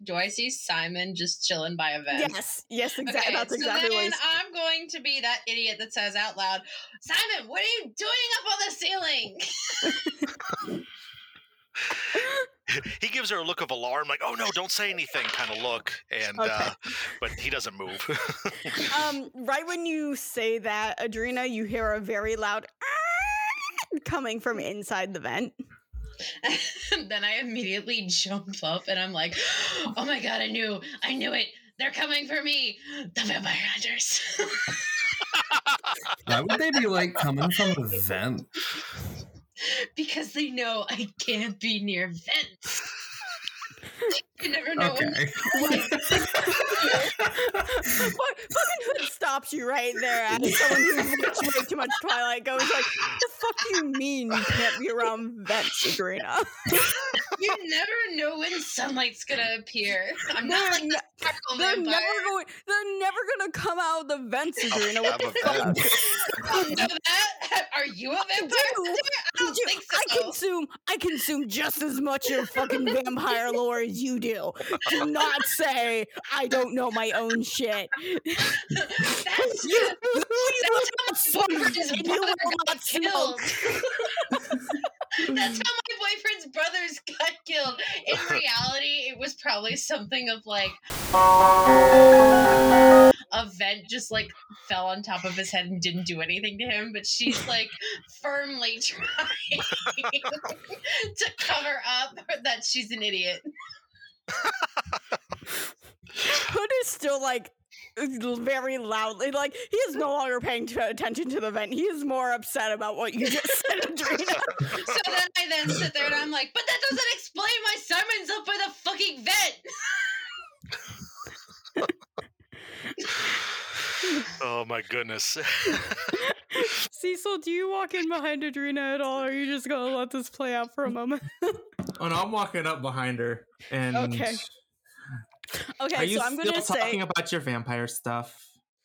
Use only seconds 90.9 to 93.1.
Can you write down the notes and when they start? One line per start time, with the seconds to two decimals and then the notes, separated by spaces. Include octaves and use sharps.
91.13 F#3
91.40 F#3
91.66 C3
91.92 C3 A5
92.12 G#5
92.19 A3
92.31 F#5
92.45 C3
92.52 G#5
92.71 C3 F#5
92.91 D#5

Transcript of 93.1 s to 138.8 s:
a vent just like fell on top of his head and didn't do anything to him. But she's like firmly trying to cover up that she's an idiot. Hood is still like very loudly like he is no longer paying t- attention to the vent. He is more upset about what you just said, Adrena. So then I then sit there and I'm like, but that doesn't explain why Simon's up by the fucking vent. oh my goodness! Cecil, do you walk in behind Adrena at all, or are you just gonna let this play out for a moment? Oh, no, I'm walking up behind her. And Okay. Are Okay, you so I'm still gonna say talking about your vampire stuff?